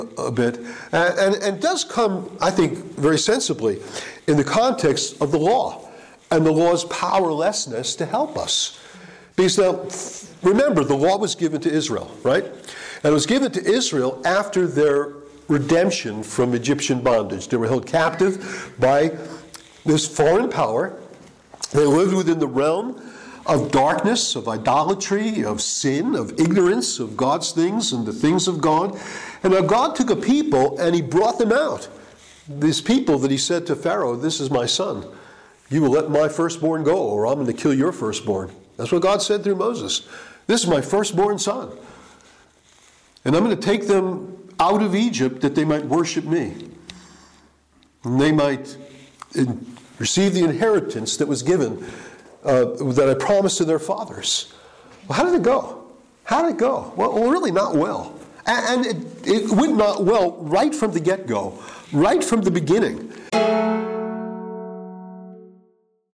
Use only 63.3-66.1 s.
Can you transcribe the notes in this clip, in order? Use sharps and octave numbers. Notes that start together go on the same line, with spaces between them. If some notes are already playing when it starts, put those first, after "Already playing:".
F#3 A3 G#4